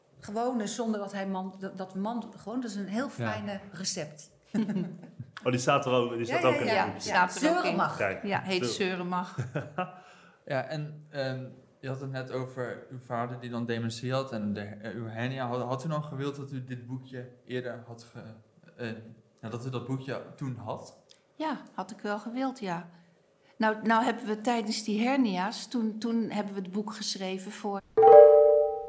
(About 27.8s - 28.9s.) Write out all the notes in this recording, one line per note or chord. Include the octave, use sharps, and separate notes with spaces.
A4 A#4 D5 G5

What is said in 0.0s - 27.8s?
Gewoon zonder dat hij man, dat, dat man, gewoon, dat is een heel fijne ja. recept. Oh, die staat er ook, die staat ja, ook ja, in ja, de ja. Ja, heet zeuren mag. ja, en um, je had het net over uw vader die dan dementie had en de, eh, uw hernia. Had, had u dan gewild dat u dit boekje eerder had ge... eh, ja, dat u dat boekje toen had? Ja, had ik wel gewild, ja. Nou, nou hebben we tijdens die hernia's, toen, toen hebben we het boek geschreven voor